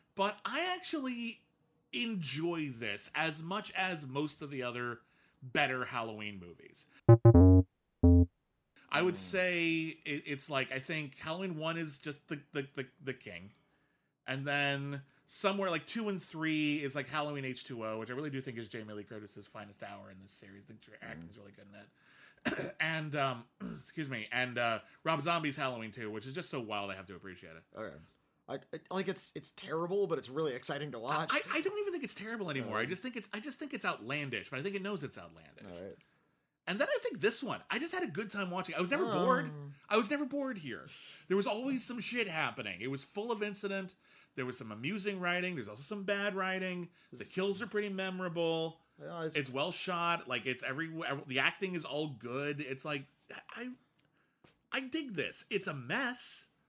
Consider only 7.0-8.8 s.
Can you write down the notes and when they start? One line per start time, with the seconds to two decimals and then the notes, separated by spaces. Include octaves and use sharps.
7.09 A#2
7.25 A#2
7.34 F2
7.41 F#2
8.03 F2